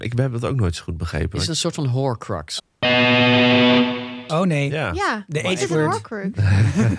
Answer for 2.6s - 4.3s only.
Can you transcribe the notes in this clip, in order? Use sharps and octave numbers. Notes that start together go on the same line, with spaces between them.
B3 D#5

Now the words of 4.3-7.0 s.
oh nee, Ja. Ja, de het is een. Horcrux.